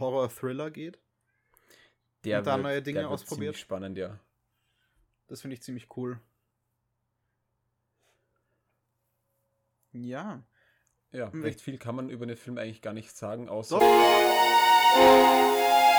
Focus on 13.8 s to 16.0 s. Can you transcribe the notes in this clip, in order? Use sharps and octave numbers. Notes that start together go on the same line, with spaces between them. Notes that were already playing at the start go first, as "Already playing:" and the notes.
Already playing: A#3 F4 G#4
D#5 F#5
F#5 A#5
C4 F4 G#4
F5 G#5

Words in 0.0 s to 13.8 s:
Horror-Thriller geht. Der Und da wird, neue Dinge der wird ausprobiert? Ziemlich spannend, ja. Das finde ich ziemlich cool. Ja. Ja, Hm, recht viel kann man über den Film eigentlich gar nicht sagen, außer